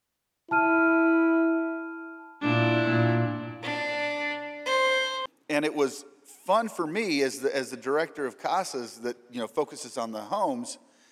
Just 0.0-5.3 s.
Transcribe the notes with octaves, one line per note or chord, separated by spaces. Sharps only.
E4 A5 F6 D#7
A#2 D4 E4
A#2
D4
C5